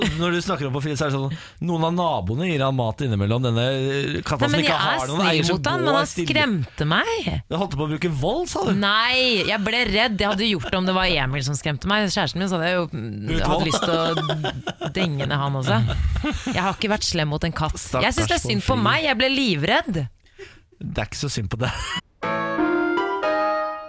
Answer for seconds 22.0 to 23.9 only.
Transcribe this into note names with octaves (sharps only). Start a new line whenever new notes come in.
A2 E3 C#5
D#4 F4 F5
G4 B5
D#4 D#5 G#5 F6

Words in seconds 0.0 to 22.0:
Når du snakker om på frites, så er det sånn Noen av naboene gir han mat innimellom. Denne katta som ikke har noen eier som han, men han skremte meg. Du holdt på å bruke vold, sa du? Nei, jeg ble redd. Jeg hadde gjort det om det var Emil som skremte meg. Kjæresten min så hadde jeg jo hatt lyst til å denge ned han også. Jeg har ikke vært slem mot en katt. Jeg syns det er synd på meg. Jeg ble livredd. Det er ikke så synd på deg.